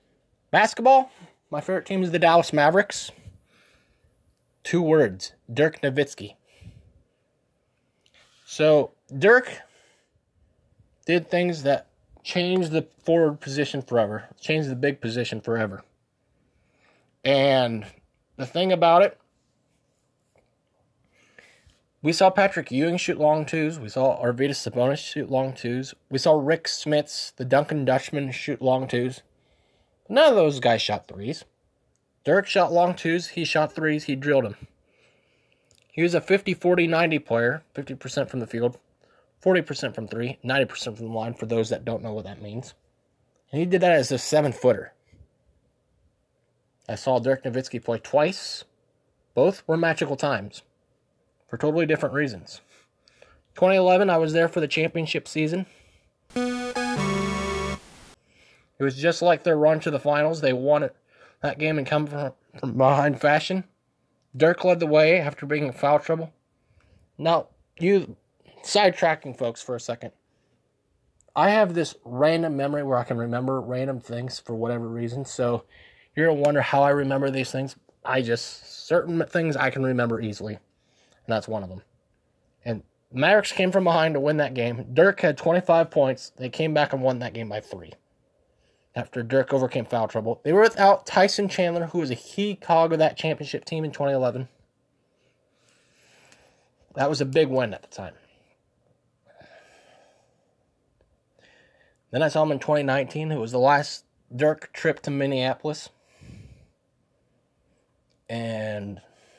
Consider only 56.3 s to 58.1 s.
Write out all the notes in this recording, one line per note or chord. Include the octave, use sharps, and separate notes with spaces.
B3
B3 G#5
D2 G3 C#6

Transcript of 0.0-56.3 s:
Basketball, my favorite team is the Dallas Mavericks. Two words Dirk Nowitzki. So, Dirk did things that change the forward position forever, change the big position forever. And the thing about it, we saw Patrick Ewing shoot long twos. We saw Arvydas Sabonis shoot long twos. We saw Rick Smits, the Dunking Dutchman, shoot long twos. None of those guys shot threes. Dirk shot long twos. He shot threes. He drilled them. He was a 50 40 90 player, 50% from the field, 40% from three, 90% from the line for those that don't know what that means. And he did that as a seven footer. I saw Dirk Nowitzki play twice. Both were magical times for totally different reasons. 2011, I was there for the championship season.